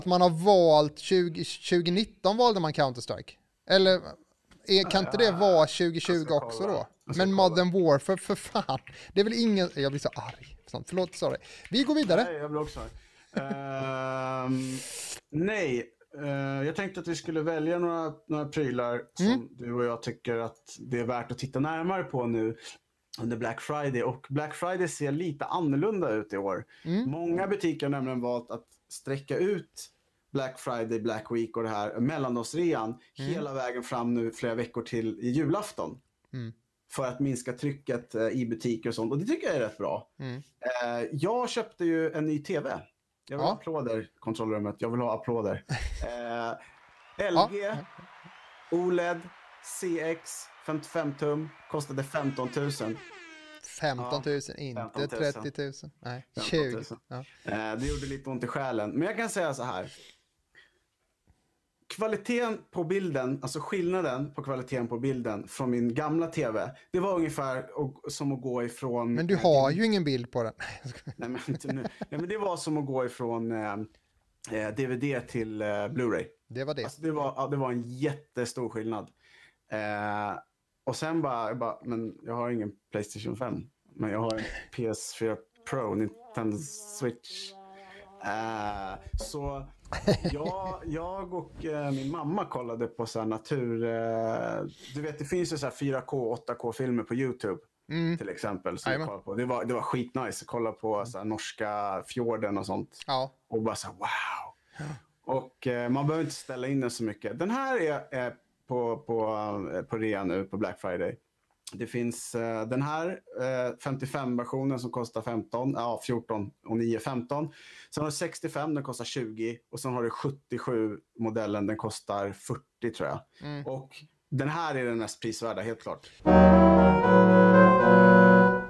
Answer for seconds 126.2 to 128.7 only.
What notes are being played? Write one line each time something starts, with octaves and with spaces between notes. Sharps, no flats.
D#2 D#3 F#3 D#4
E4
A#4
A2 F#3 B4
B4
C5
A#2 F#3 B4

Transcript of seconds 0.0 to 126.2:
man har valt 20, 2019 valde man Counter-Strike? Eller är, kan inte det vara 2020 också då? Men Modern Warfare, för fan. Det är väl ingen... Jag blir så arg. Förlåt, sorry. Vi går vidare. Nej, jag blir också arg. Uh, nej, uh, jag tänkte att vi skulle välja några, några prylar som mm. du och jag tycker att det är värt att titta närmare på nu under Black Friday. Och Black Friday ser lite annorlunda ut i år. Mm. Många butiker har nämligen valt att sträcka ut Black Friday, Black Week och det här mellandagsrean mm. hela vägen fram nu flera veckor till i julafton. Mm. För att minska trycket eh, i butiker och sånt. Och det tycker jag är rätt bra. Mm. Eh, jag köpte ju en ny TV. Jag vill ja. ha applåder, kontrollrummet. Jag vill ha applåder. Eh, LG, ja. OLED, CX, 55 tum, kostade 15 000. 15 000, ja, inte 15 000. 30 000. Nej, 20 000. Ja. Eh, det gjorde lite ont i själen. Men jag kan säga så här kvaliteten på bilden, alltså skillnaden på kvaliteten på bilden från min gamla tv, det var ungefär som att gå ifrån... Men du har ju ingen bild på den. Nej, men, inte nu. Nej, men det var som att gå ifrån eh, DVD eh, till eh, Blu-ray. Det var det. Alltså, det, var, ja, det var en jättestor skillnad. Eh, och sen bara, jag bara, men jag har ingen Playstation 5. Men jag har en PS4 Pro, Nintendo Switch. Eh, så ja, jag och eh, min mamma kollade på så natur... Eh, du vet, det finns ju så 4K, 8K-filmer på YouTube. Mm. Till exempel. Som jag på. Det, var, det var skitnice kolla på så norska fjorden och sånt. Ja. Och bara så här, wow. Ja. Och eh, man behöver inte ställa in den så mycket. Den här är, är på, på, eh, på rea nu på Black Friday. Det finns uh, den här eh, 55-versionen som kostar 15, ja 14 och 9 15. Sen har du 65, den kostar 20 och sen har du 77-modellen, den kostar 40 tror jag. Mm. Och den här är den mest prisvärda, helt klart.